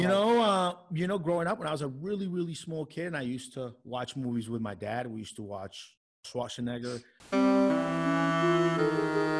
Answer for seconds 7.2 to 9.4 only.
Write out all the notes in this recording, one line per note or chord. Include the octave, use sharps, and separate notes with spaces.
G3 C4
E3
C#4
F4
D#3 A4
G#4
G#4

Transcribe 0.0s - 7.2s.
You like- know, uh, you know, growing up when I was a really, really small kid, and I used to watch movies with my dad. We used to watch Schwarzenegger.